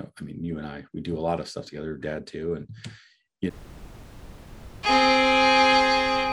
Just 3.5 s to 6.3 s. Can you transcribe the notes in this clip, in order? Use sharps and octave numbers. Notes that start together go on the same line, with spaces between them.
C4 G#4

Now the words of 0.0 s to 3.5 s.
know, I mean, you and I, we do a lot of stuff together, Dad too, and you